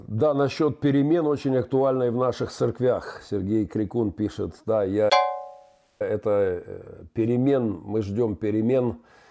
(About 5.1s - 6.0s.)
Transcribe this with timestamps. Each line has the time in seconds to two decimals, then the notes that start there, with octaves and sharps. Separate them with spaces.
5.12 C#5 D5 F#5 G#5 C6 C7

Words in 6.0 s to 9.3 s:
это э, перемен, мы ждем перемен,